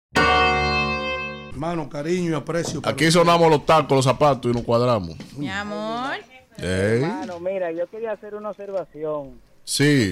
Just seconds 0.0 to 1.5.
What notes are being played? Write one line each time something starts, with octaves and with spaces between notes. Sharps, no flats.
D2 F#4 A#4 C5 D5 D6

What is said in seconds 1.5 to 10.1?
Hermano, cariño y aprecio. Aquí sonamos los tacos, los zapatos y nos cuadramos. Mi amor. Hermano, mira, yo quería hacer una observación. Sí.